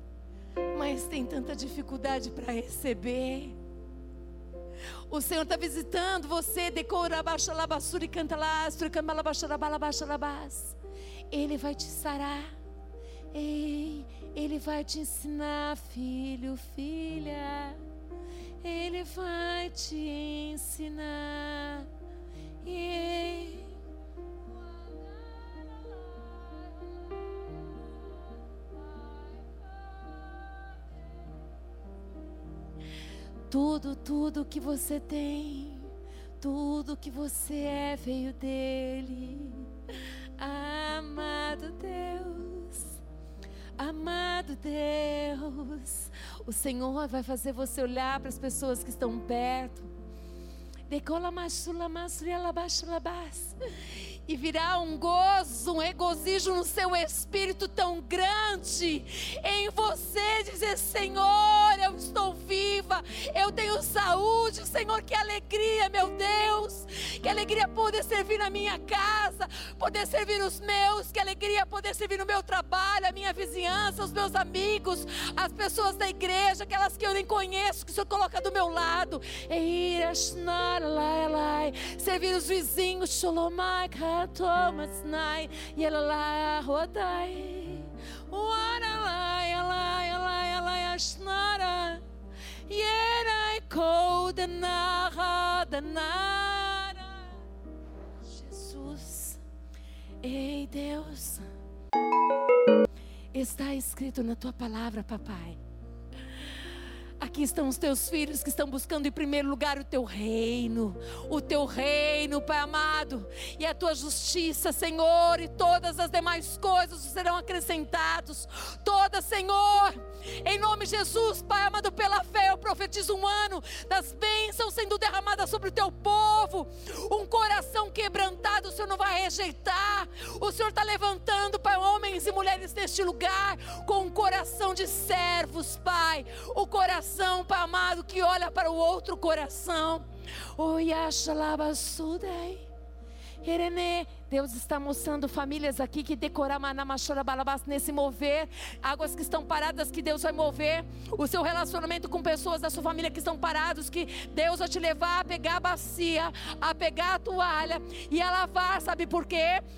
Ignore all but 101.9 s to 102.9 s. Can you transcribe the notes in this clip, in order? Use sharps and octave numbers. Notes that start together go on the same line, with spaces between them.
B3 E4 A4 G#5
B5
C#5
B4
A3 D#4 A4 C#5